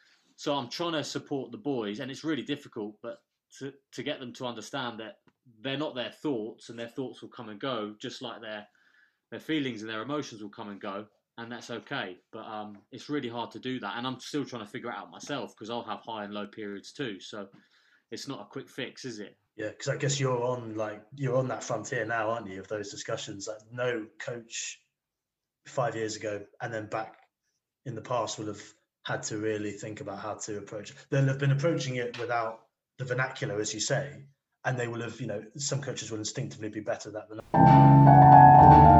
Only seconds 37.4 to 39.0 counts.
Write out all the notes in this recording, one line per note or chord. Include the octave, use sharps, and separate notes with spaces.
C#2 C#3 E3 G5 A5
F#5 G#5
A5
F#5 G#5
G#5
D#2 D3 G5 A5
F5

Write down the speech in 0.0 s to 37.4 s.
so I'm trying to support the boys, and it's really difficult, but to, to get them to understand that they're not their thoughts, and their thoughts will come and go, just like their their feelings and their emotions will come and go, and that's okay. But um, it's really hard to do that, and I'm still trying to figure it out myself because I'll have high and low periods too. So it's not a quick fix, is it? Yeah, because I guess you're on like you're on that frontier now, aren't you? Of those discussions, like no coach five years ago and then back in the past will have had to really think about how to approach. They'll have been approaching it without the vernacular, as you say, and they will have, you know, some coaches will instinctively be better at that than